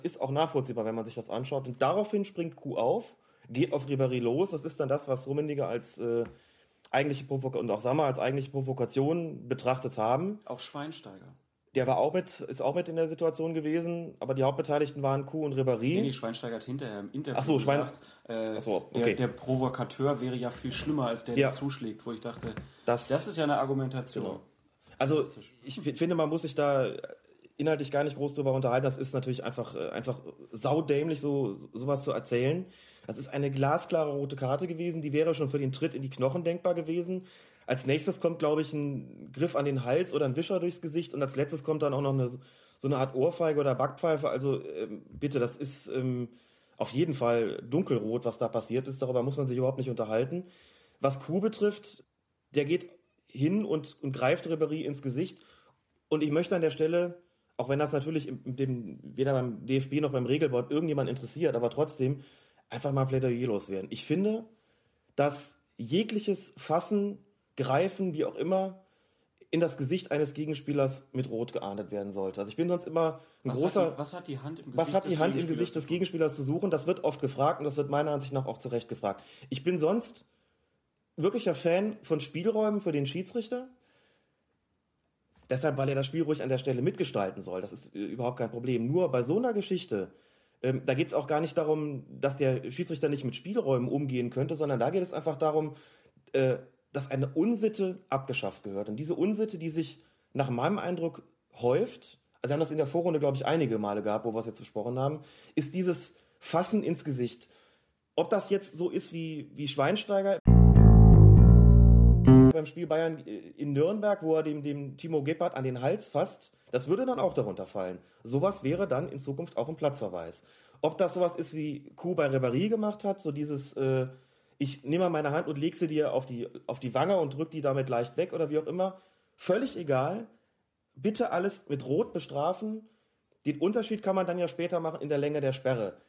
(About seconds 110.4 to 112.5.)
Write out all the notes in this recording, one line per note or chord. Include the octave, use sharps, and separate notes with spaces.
A#1
A1
G#1
A#1
C3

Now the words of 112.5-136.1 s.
beim Spiel Bayern äh, in Nürnberg, wo er dem, dem Timo Gebhardt an den Hals fasst, das würde dann auch darunter fallen. Sowas wäre dann in Zukunft auch ein Platzverweis. Ob das sowas ist, wie Kuh bei Ribéry gemacht hat, so dieses, äh, ich nehme mal meine Hand und leg sie dir auf die, auf die Wange und drück die damit leicht weg oder wie auch immer, völlig egal. Bitte alles mit Rot bestrafen. Den Unterschied kann man dann ja später machen in der Länge der Sperre.